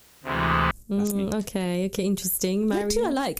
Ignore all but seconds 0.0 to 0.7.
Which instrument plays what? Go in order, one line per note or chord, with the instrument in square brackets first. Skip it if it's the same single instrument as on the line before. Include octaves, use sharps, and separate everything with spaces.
[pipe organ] D2 C3 E3 G#3